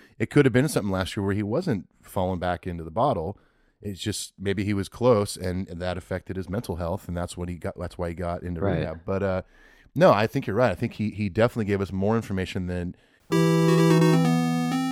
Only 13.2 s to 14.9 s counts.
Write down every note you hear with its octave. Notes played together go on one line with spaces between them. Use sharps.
E3 E4 G4
F#4
E4 G4
D#4 F#4
D#4 F#4
C4
B3
C4